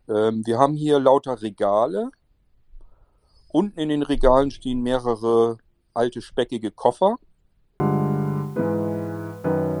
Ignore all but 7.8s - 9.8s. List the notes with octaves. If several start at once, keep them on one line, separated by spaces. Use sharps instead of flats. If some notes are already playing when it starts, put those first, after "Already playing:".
Already playing: G2 D3 F3 G#3
G#2 E3 G#3 B4
F#2 D#3 F#3 B4